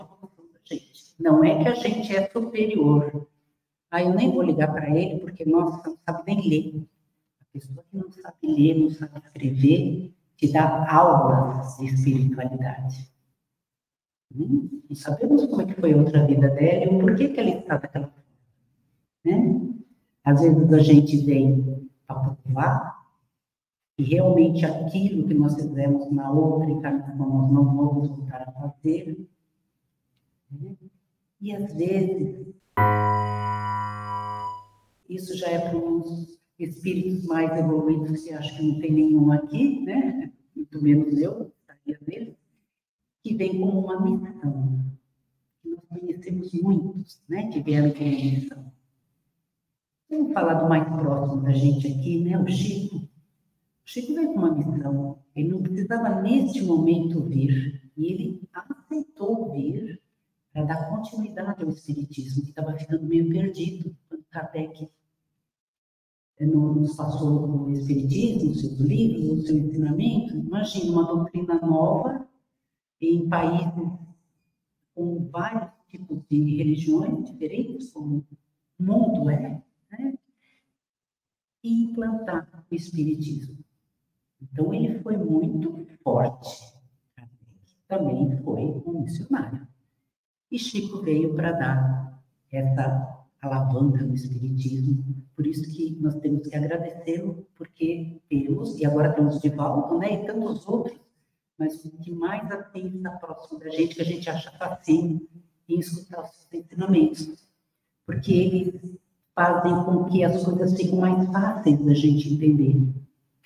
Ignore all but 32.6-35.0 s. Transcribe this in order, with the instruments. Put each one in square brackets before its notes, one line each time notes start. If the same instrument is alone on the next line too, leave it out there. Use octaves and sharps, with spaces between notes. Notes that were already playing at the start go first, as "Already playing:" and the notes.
[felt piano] G#2 [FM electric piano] B5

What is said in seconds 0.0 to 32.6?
evolução da gente. Não é que a gente é superior. Ah, eu nem vou ligar para ele porque, nossa, não sabe nem ler. A pessoa que não sabe ler, não sabe escrever, te dá aulas de espiritualidade. E sabemos como é que foi a outra vida dela e o porquê que ela está daquela. Né? Às vezes a gente vem para provar e realmente aquilo que nós fizemos na outra encarnação nós não vamos voltar a fazer. Né? E às vezes